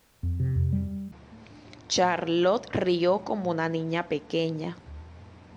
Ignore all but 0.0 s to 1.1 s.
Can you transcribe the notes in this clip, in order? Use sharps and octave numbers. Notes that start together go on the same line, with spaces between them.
F2
C3
F2
G3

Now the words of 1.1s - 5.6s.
Charlotte rió como una niña pequeña.